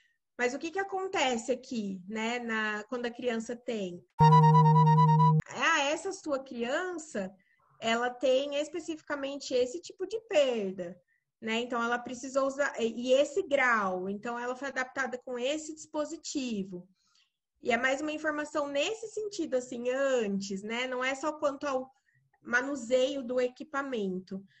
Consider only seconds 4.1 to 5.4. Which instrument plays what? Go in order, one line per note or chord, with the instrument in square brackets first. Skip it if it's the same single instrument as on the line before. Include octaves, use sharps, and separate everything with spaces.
[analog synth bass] D#3 [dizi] A#5
[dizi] B5
A#5
B5
A#5
B5
A#5
B5
A#5
B5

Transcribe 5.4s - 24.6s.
Ah, essa sua criança, ela tem especificamente esse tipo de perda, né? Então, ela precisou usar, e esse grau, então ela foi adaptada com esse dispositivo. E é mais uma informação nesse sentido, assim, antes, né? Não é só quanto ao manuseio do equipamento,